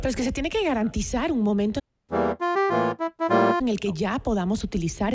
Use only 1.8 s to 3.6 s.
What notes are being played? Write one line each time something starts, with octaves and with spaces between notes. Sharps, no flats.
E2 E3 G3 A#3
F4
G4
A2 E3 A#3 F4
E4
E4
A2 G3 A#3 F4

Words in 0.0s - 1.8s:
Pero es que se tiene que garantizar un momento